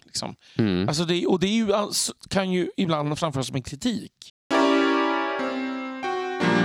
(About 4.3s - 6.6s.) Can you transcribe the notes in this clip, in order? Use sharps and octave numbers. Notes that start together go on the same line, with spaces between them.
C#4 E4 G4 A#4 C#5 D5
C4
F#4 G5
A#2 F3 G3 A#3 D4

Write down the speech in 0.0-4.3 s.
Liksom. Mm. Alltså det, och det är ju, kan ju ibland framföras som en kritik.